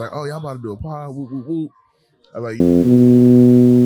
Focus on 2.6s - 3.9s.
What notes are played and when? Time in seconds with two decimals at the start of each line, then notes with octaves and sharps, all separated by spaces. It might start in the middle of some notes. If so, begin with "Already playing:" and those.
Already playing: F2
2.85 B2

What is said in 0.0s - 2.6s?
like, oh, y'all about to do a pod? Woo, woo, woo. I was like,